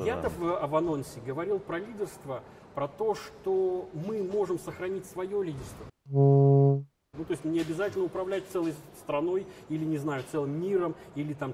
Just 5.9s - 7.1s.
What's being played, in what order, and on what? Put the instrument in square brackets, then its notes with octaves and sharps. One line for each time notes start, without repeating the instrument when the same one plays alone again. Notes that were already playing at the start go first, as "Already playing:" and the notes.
[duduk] C#3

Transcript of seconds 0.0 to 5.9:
Я-то в, в анонсе говорил про лидерство, про то, что мы можем сохранить свое лидерство.